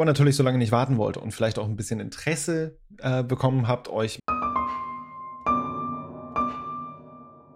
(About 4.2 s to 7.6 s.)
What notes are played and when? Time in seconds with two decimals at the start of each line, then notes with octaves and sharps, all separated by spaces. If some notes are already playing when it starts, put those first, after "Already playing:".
4.28 D#6
4.42 D6
4.56 C6
5.46 D6
6.36 D6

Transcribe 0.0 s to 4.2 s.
aber natürlich so lange nicht warten wollt und vielleicht auch ein bisschen Interesse äh, bekommen habt, euch